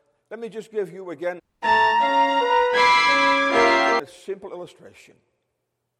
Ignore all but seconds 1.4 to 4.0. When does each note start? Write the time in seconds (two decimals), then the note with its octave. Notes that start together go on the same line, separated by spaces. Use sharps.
1.64 A3 A5 A#5
2.01 C#4 F5
2.41 B4
2.74 B5 D6 E6 G#6 C7
3.09 C#4
3.52 A#3 F4 G4 E5 C7